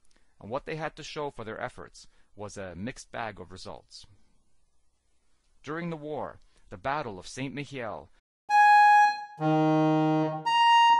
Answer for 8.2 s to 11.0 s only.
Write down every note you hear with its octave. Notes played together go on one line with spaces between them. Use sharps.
G#5
D#3
A#5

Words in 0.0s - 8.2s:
And what they had to show for their efforts was a mixed bag of results. During the war, the Battle of St. Mihiel